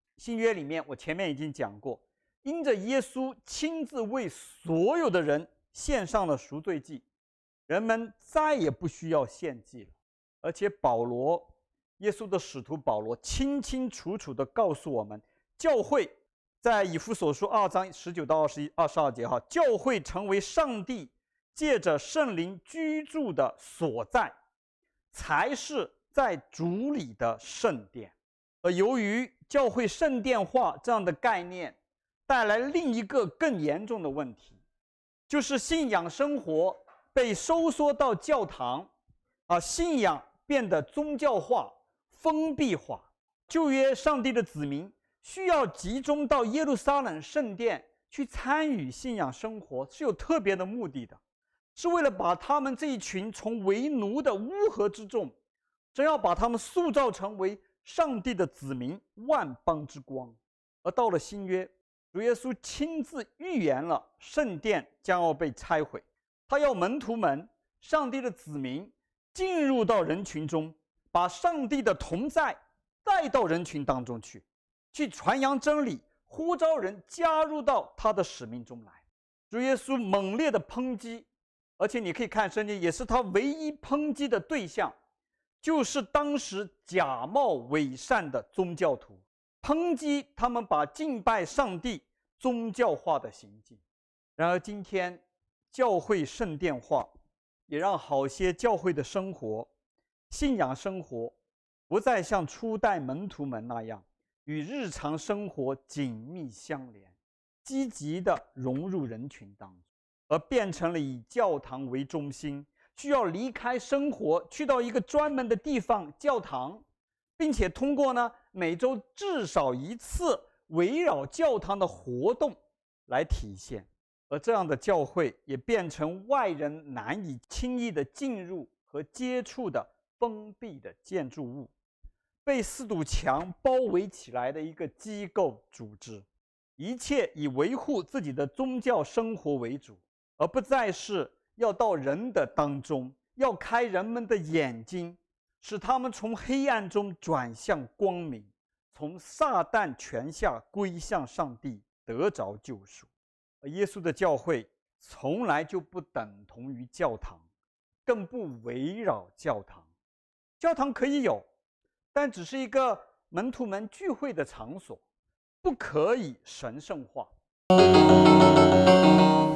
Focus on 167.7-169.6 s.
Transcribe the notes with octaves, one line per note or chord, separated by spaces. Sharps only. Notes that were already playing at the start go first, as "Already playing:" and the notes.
Already playing: F#3
F#2 G#4
D#3 G#4
F#2
D#3 A4
F#2 A4
F#2 A4
F#2
F#3 C5
D#3
D#3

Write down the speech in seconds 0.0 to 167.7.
新约里面，我前面已经讲过，因着耶稣亲自为所有的人献上了赎罪祭，人们再也不需要献祭了。而且保罗，耶稣的使徒保罗，清清楚楚地告诉我们，教会。在以弗所书二章十九到二十一、二十二节，哈，教会成为上帝借着圣灵居住的所在，才是在主里的圣殿。而由于教会圣殿化这样的概念，带来另一个更严重的问题，就是信仰生活被收缩到教堂，啊，信仰变得宗教化、封闭化。旧约上帝的子民。需要集中到耶路撒冷圣殿去参与信仰生活，是有特别的目的的，是为了把他们这一群从为奴的乌合之众，真要把他们塑造成为上帝的子民、万邦之光。而到了新约，主耶稣亲自预言了圣殿将要被拆毁，他要门徒们、上帝的子民进入到人群中，把上帝的同在带到人群当中去，去传扬真理，呼召人加入到他的使命中来。主耶稣猛烈的抨击，而且你可以看圣经，也是他唯一抨击的对象，就是当时假冒伪善的宗教徒，抨击他们把敬拜上帝宗教化的行径。然而今天教会圣殿化，也让好些教会的生活、信仰生活，不再像初代门徒们那样与日常生活紧密相连，积极地融入人群当中，而变成了以教堂为中心，需要离开生活，去到一个专门的地方——教堂，并且通过呢每周至少一次围绕教堂的活动来体现。而这样的教会也变成外人难以轻易的进入和接触的封闭的建筑物，被四堵墙包围起来的一个机构组织，一切以维护自己的宗教生活为主，而不再是要到人的当中，要开人们的眼睛，使他们从黑暗中转向光明，从撒旦权下归向上帝，得着救赎。耶稣的教会从来就不等同于教堂，更不围绕教堂。教堂可以有，但只是一个门徒们聚会的场所，不可以神圣化。